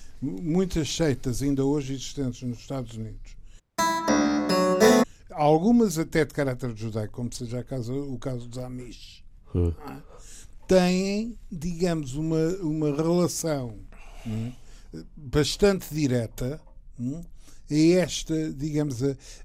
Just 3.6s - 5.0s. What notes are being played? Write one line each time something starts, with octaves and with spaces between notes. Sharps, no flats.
E4
D2
F#3
A3 B3 C4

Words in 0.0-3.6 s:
muitas seitas ainda hoje existentes nos Estados Unidos,